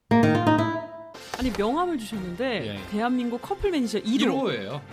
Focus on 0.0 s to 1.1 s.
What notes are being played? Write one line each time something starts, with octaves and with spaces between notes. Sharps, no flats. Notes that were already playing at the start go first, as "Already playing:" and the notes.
A#3
D#3
F4
D#4
E4